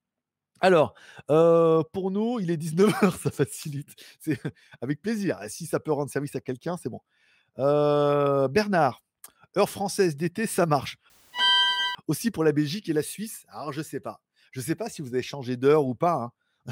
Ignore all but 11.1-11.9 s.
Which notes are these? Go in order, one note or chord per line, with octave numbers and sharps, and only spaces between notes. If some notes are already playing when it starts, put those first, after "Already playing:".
B5 G6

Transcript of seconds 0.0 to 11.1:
Alors, euh, pour nous, il est 19h, ça facilite. C'est avec plaisir. Si ça peut rendre service à quelqu'un, c'est bon. Euh, Bernard, heure française d'été, ça marche.